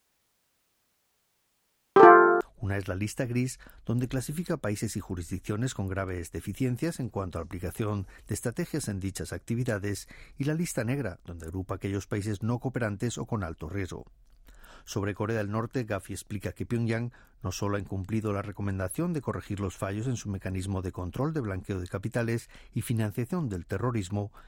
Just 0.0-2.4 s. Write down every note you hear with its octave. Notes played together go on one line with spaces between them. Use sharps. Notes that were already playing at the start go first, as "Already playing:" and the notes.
F4 G4 A4